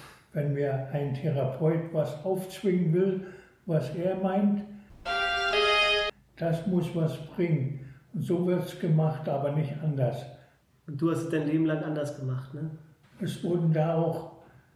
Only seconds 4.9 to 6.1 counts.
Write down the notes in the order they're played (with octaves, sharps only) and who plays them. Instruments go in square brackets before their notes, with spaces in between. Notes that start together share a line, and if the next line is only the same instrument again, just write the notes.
[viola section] G4 [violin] F5
[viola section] G#4 [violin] D#5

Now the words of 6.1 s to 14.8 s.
das muss was bringen. Und so wird es gemacht, aber nicht anders. Und du hast es dein Leben lang anders gemacht, ne? Es wurden da auch